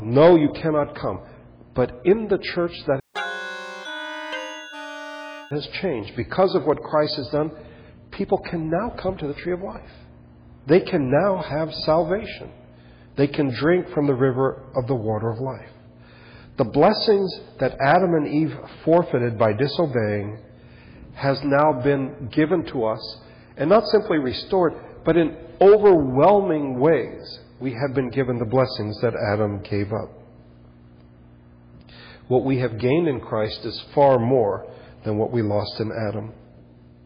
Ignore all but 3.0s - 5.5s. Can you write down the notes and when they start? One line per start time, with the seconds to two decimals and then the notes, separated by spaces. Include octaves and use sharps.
3.16 F#3 G3 G#4 C5 F5 G5 F#6 G#6
3.85 D4 D#4 B5 F#6
4.32 C5 F7
4.72 D4 D#5